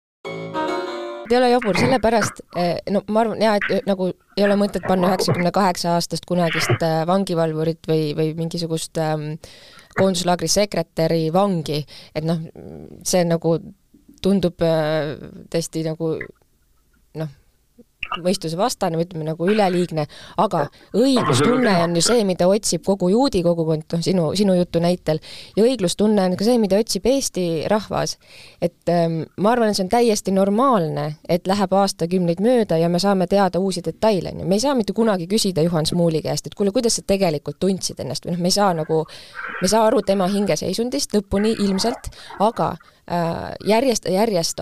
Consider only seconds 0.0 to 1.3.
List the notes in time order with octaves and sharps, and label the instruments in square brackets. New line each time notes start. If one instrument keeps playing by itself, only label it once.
[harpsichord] A1 A2 C#6
[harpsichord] F#3 A#3 [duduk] D#4
[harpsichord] C#4 F#4 F#5 [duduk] F4
[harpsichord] B3 D4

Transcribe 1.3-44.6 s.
et ei ole jabur, sellepärast eh, no ma arvan jaa, et nagu ei ole mõtet panna üheksakümne kaheksa aastast kunagist äh, vangivalvurit või, või mingisugust ähm, koonduslaagri sekretäri vangi, et noh, see nagu tundub äh, tõesti nagu noh, mõistusevastane või ütleme nagu üleliigne, aga õiglustunne on ju see, mida otsib kogu juudi kogukond, noh sinu, sinu jutu näitel, ja õiglustunne on ka see, mida otsib Eesti rahvas. et ähm, ma arvan, et see on täiesti normaalne, et läheb aastakümneid mööda ja me saame teada uusi detaile, on ju, me ei saa mitte kunagi küsida Juhan Smuuli käest, et kuule, kuidas sa tegelikult tundsid ennast või noh, me ei saa nagu, me ei saa aru tema hingeseisundist lõpuni ilmselt, aga äh, järjest ja järjest